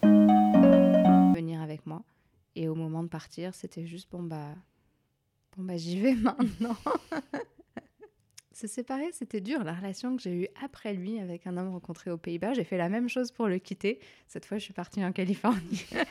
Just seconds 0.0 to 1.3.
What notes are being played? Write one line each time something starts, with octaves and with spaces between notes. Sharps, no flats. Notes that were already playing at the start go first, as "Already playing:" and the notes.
G#3 D#4 D#5
F#5
F#3 A#3 C#4 D#5
C#5
D#5
D#5
F#3 C#4 F#5